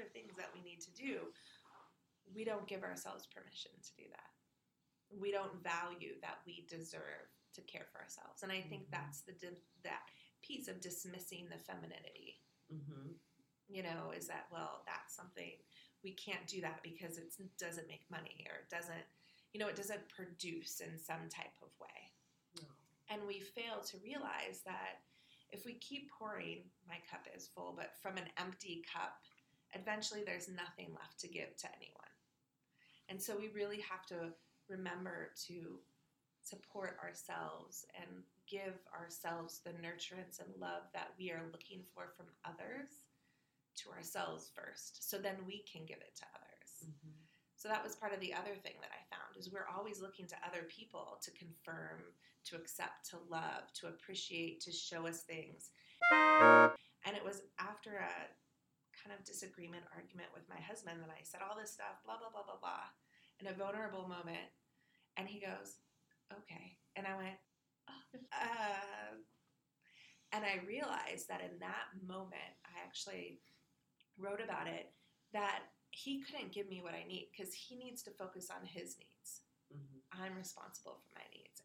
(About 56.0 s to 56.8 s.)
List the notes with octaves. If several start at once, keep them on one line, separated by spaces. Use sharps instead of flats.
F5
D#4 C5 D#5
A#2 A#4 C#5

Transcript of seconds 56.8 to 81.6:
And it was after a kind of disagreement argument with my husband that I said all this stuff, blah blah blah blah blah, in a vulnerable moment, and he goes, "Okay," and I went, uh, and I realized that in that moment, I actually wrote about it that he couldn't give me what I need because he needs to focus on his needs. Mm-hmm. I'm responsible for my needs.